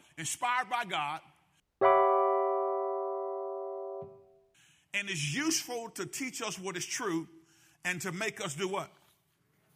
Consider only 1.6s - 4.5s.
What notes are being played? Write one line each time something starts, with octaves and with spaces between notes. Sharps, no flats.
G4 C#5 E5 F#5 B5 D6